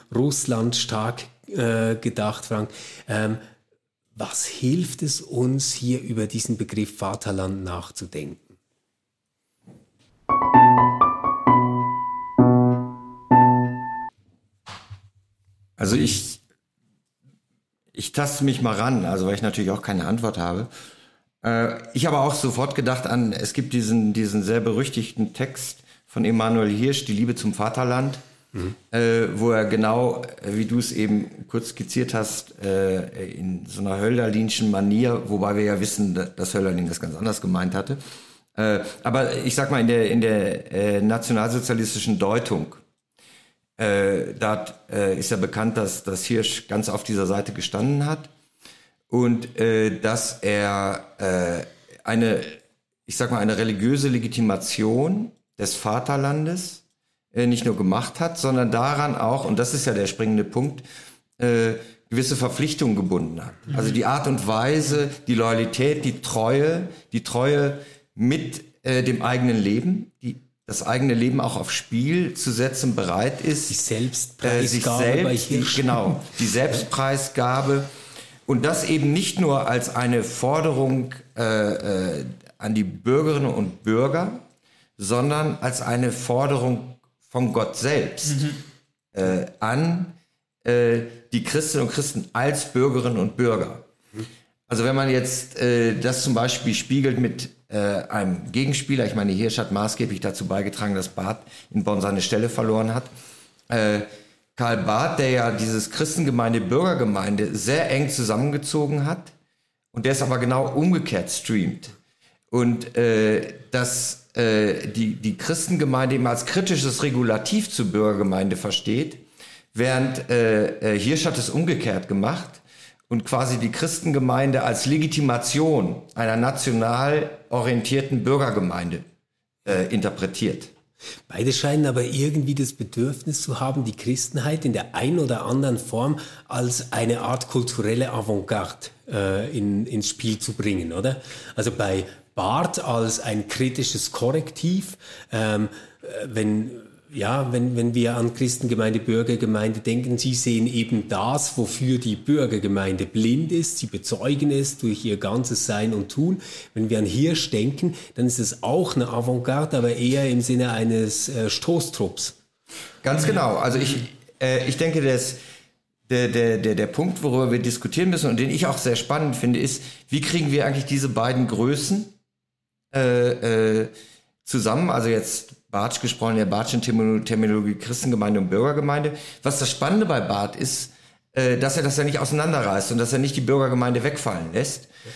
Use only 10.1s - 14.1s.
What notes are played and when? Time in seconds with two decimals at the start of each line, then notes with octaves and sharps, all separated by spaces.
10.29 C#6
10.42 B5
10.54 B2 A5
10.78 B5
11.01 D6
11.24 C#6
11.47 B2 B5
12.38 B2
13.31 B2 A5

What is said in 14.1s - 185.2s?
Also ich, ich taste mich mal ran, also weil ich natürlich auch keine Antwort habe. Äh, ich habe auch sofort gedacht an, es gibt diesen, diesen sehr berüchtigten Text von Emanuel Hirsch, Die Liebe zum Vaterland, mhm. äh, wo er genau, äh, wie du es eben kurz skizziert hast, äh, in so einer Hölderlinschen Manier, wobei wir ja wissen, dass Hölderlin das ganz anders gemeint hatte. Äh, aber ich sag mal, in der, in der äh, nationalsozialistischen Deutung äh, da äh, ist ja bekannt, dass, dass Hirsch ganz auf dieser Seite gestanden hat und äh, dass er äh, eine, ich sag mal, eine religiöse Legitimation des Vaterlandes äh, nicht nur gemacht hat, sondern daran auch, und das ist ja der springende Punkt, äh, gewisse Verpflichtungen gebunden hat. Also die Art und Weise, die Loyalität, die Treue, die Treue mit äh, dem eigenen Leben, die das eigene Leben auch aufs Spiel zu setzen bereit ist. Die Selbstpreisgabe. Äh, sich selbst, die, genau, die Selbstpreisgabe. Und das eben nicht nur als eine Forderung äh, äh, an die Bürgerinnen und Bürger, sondern als eine Forderung von Gott selbst mhm. äh, an äh, die Christinnen und Christen als Bürgerinnen und Bürger. Mhm. Also wenn man jetzt äh, das zum Beispiel spiegelt mit äh, einem Gegenspieler, ich meine, Hirsch hat maßgeblich dazu beigetragen, dass Barth in Bonn seine Stelle verloren hat. Äh, Karl Barth, der ja dieses Christengemeinde, Bürgergemeinde sehr eng zusammengezogen hat und der es aber genau umgekehrt streamt. Und äh, dass äh, die, die Christengemeinde eben als kritisches Regulativ zur Bürgergemeinde versteht, während äh, äh Hirsch hat es umgekehrt gemacht und quasi die Christengemeinde als Legitimation einer national orientierten Bürgergemeinde äh, interpretiert. Beide scheinen aber irgendwie das Bedürfnis zu haben, die Christenheit in der ein oder anderen Form als eine Art kulturelle Avantgarde äh, in, ins Spiel zu bringen, oder? Also bei Barth als ein kritisches Korrektiv, ähm, äh, wenn ja, wenn, wenn wir an Christengemeinde, Bürgergemeinde denken, sie sehen eben das, wofür die Bürgergemeinde blind ist. Sie bezeugen es durch ihr ganzes Sein und Tun. Wenn wir an Hirsch denken, dann ist es auch eine Avantgarde, aber eher im Sinne eines äh, Stoßtrupps. Ganz genau. Also ich, äh, ich denke, dass der, der, der, der Punkt, worüber wir diskutieren müssen und den ich auch sehr spannend finde, ist, wie kriegen wir eigentlich diese beiden Größen äh, äh, zusammen? Also jetzt Bartsch gesprochen, der Bartschen Terminologie Christengemeinde und Bürgergemeinde. Was das Spannende bei Barth ist, äh, dass er das ja nicht auseinanderreißt und dass er nicht die Bürgergemeinde wegfallen lässt.